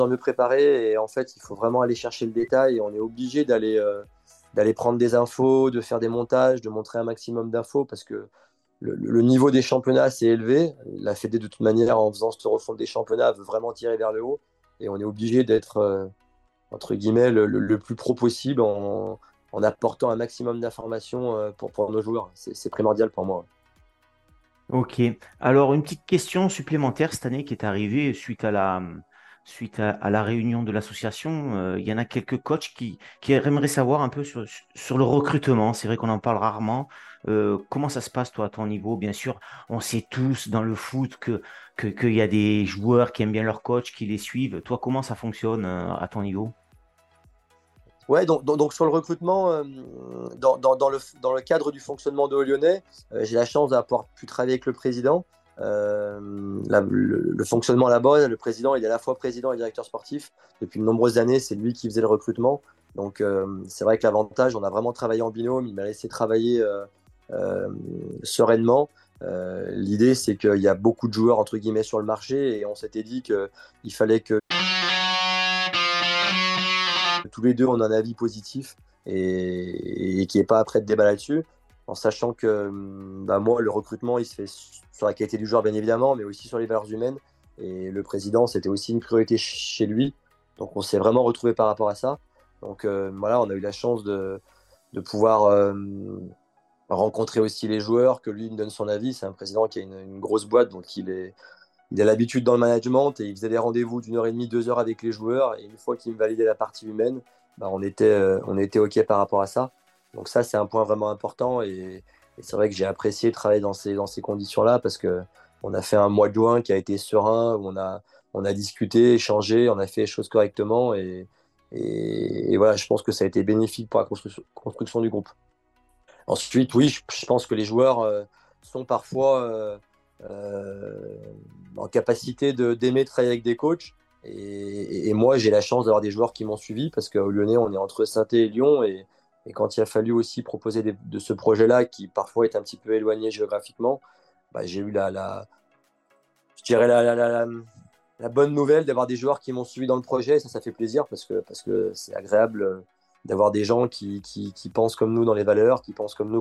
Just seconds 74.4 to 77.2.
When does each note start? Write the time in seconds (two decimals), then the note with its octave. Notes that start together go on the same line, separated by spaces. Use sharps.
74.51 F3
74.60 F#3
74.82 F3
74.88 F#3
75.74 F3
76.02 F3
76.21 G3
76.30 F#3
76.58 F#3
76.87 F3
76.96 F#3
77.05 F3